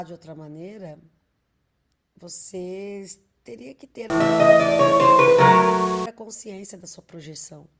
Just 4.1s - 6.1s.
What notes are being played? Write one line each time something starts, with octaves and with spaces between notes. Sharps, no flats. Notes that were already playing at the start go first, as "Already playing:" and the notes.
Already playing: A2 E3 A3
E5
D#5
D5
C#5
C5
B4
F#3 A3 A#4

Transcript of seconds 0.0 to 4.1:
de outra maneira, você teria que ter